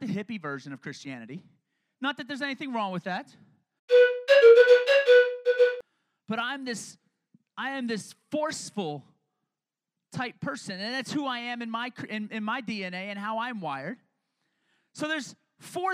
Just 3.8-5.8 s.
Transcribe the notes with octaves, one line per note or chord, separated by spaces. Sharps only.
B4
C#5
A#4
B4
B4
C#5
B4
B4
B4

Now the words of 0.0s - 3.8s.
the hippie version of Christianity. Not that there's anything wrong with that,